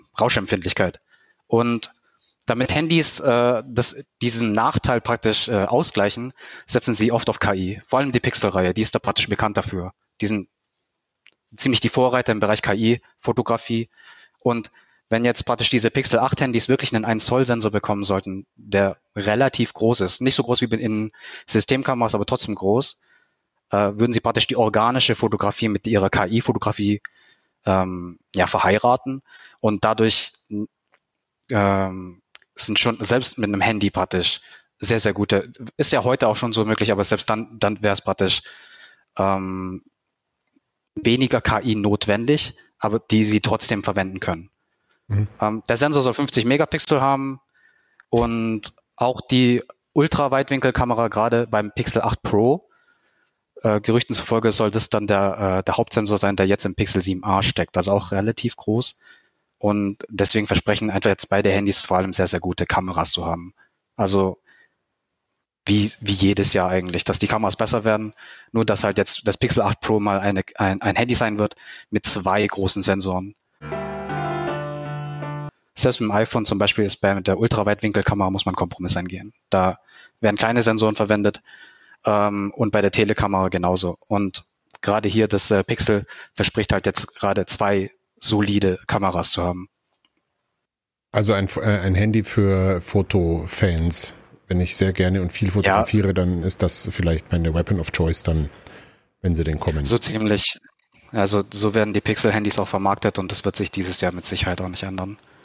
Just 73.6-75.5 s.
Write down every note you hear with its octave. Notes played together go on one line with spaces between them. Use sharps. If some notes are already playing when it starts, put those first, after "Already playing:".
Already playing: D2 A#3
G3 E5
D3 G4
F4
E4
F4
D3 D4
D3
D3 D4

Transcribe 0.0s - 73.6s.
Rauschempfindlichkeit. Und damit Handys äh, das, diesen Nachteil praktisch äh, ausgleichen, setzen sie oft auf KI. Vor allem die Pixel-Reihe, die ist da praktisch bekannt dafür. Die sind ziemlich die Vorreiter im Bereich KI, Fotografie. Und wenn jetzt praktisch diese Pixel 8 Handys wirklich einen 1 Zoll Sensor bekommen sollten, der relativ groß ist, nicht so groß wie in Systemkameras, aber trotzdem groß, äh, würden sie praktisch die organische Fotografie mit ihrer KI-Fotografie ähm, ja, verheiraten und dadurch ähm, sind schon selbst mit einem Handy praktisch sehr, sehr gute, ist ja heute auch schon so möglich, aber selbst dann, dann wäre es praktisch ähm, weniger KI notwendig, aber die sie trotzdem verwenden können. Mhm. Ähm, der Sensor soll 50 Megapixel haben und auch die Ultraweitwinkelkamera gerade beim Pixel 8 Pro, äh, Gerüchten zufolge soll das dann der, äh, der Hauptsensor sein, der jetzt im Pixel 7a steckt, also auch relativ groß. Und deswegen versprechen einfach jetzt beide Handys vor allem sehr, sehr gute Kameras zu haben. Also wie, wie jedes Jahr eigentlich, dass die Kameras besser werden. Nur dass halt jetzt das Pixel 8 Pro mal eine, ein, ein Handy sein wird mit zwei großen Sensoren.